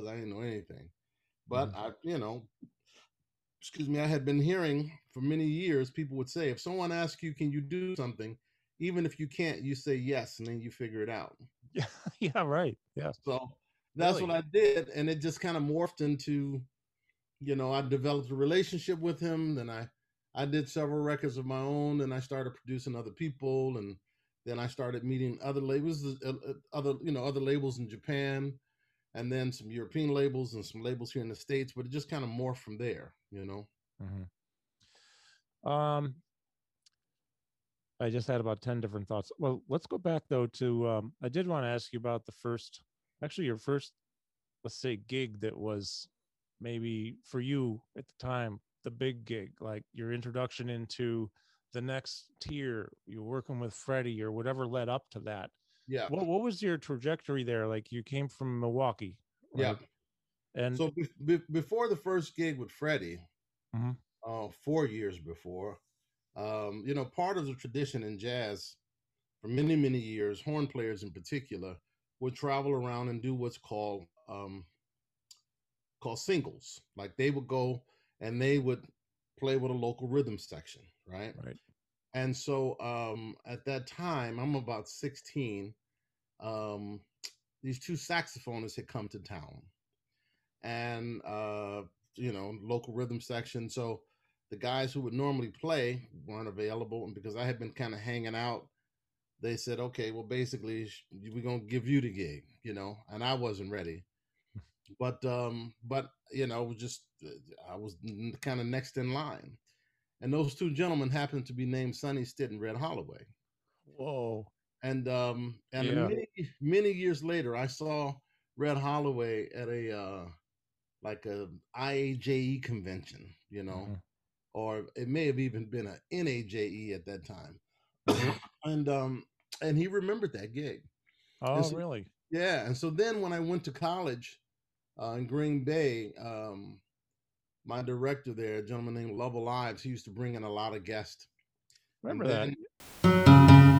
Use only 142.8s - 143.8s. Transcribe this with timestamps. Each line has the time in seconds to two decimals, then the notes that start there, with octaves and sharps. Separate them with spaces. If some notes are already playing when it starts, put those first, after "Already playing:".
143.04 F#3
143.26 C#3
143.48 C#3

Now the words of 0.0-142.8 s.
I didn't know anything. But mm-hmm. I, you know, excuse me, I had been hearing for many years people would say, if someone asks you, can you do something? Even if you can't, you say yes, and then you figure it out. Yeah, yeah, right. Yeah. So that's really? what I did. And it just kind of morphed into, you know, I developed a relationship with him. Then I I did several records of my own, and I started producing other people, and then I started meeting other labels, uh, uh, other you know other labels in Japan, and then some European labels and some labels here in the states. But it just kind of morphed from there, you know. Mm-hmm. Um, I just had about ten different thoughts. Well, let's go back though to um, I did want to ask you about the first, actually your first, let's say gig that was maybe for you at the time the big gig, like your introduction into the next tier, you're working with Freddie or whatever led up to that. Yeah. What what was your trajectory there? Like you came from Milwaukee. Right? Yeah. And so be- be- before the first gig with Freddie, mm-hmm. uh, four years before, um, you know, part of the tradition in jazz for many, many years, horn players in particular, would travel around and do what's called um, called singles. Like they would go and they would play with a local rhythm section, right? Right. And so um, at that time, I'm about 16. Um, these two saxophonists had come to town, and uh, you know, local rhythm section. So the guys who would normally play weren't available, and because I had been kind of hanging out, they said, "Okay, well, basically, we're gonna give you the gig," you know, and I wasn't ready but um, but you know, was just I was kind of next in line, and those two gentlemen happened to be named Sonny Stitt and Red Holloway. Whoa! And um, and yeah. many many years later, I saw Red Holloway at a uh, like a IAJE convention, you know, mm-hmm. or it may have even been a NAJE at that time, mm-hmm. and um, and he remembered that gig. Oh, so, really? Yeah, and so then when I went to college uh, in Green Bay, um, my director there, a gentleman named Lovell Ives, he used to bring in a lot of guests. Remember then, that?